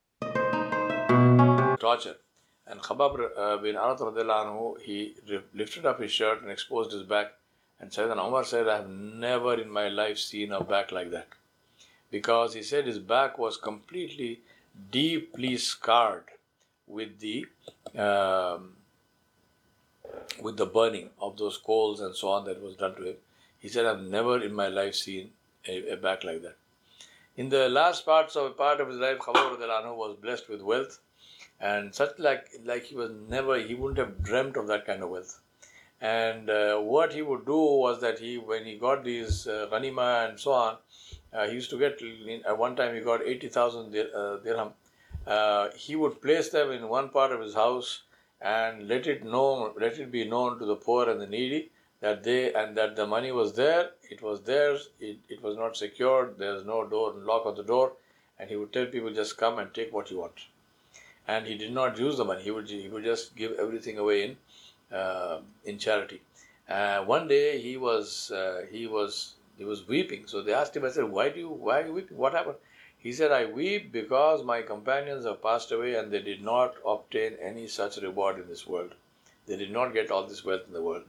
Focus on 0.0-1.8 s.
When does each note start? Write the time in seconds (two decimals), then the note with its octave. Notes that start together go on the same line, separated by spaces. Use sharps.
0.22 D#5
0.35 C5
0.53 D#4
0.72 C5
0.90 E5
1.09 B2
1.39 C#4
1.58 C3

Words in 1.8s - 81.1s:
torture. And Khabab uh, bin Arat he lifted up his shirt and exposed his back. And Sayyidina Umar said, I have never in my life seen a back like that. Because he said his back was completely, deeply scarred with the um, with the burning of those coals and so on that was done to him. He said, I've never in my life seen a, a back like that. In the last parts of part of his life, Khabab was blessed with wealth, and such like like he was never he wouldn't have dreamt of that kind of wealth. And uh, what he would do was that he when he got these uh, and so on, uh, he used to get at one time he got eighty thousand uh, dirham. Uh, he would place them in one part of his house and let it know let it be known to the poor and the needy that they and that the money was there, it was theirs, it, it was not secured, there's no door lock on the door, and he would tell people just come and take what you want. And he did not use the money; he would he would just give everything away in uh, in charity. Uh, one day he was uh, he was he was weeping. So they asked him, I said, why do you why are you weeping? What happened? He said, I weep because my companions have passed away and they did not obtain any such reward in this world. They did not get all this wealth in the world.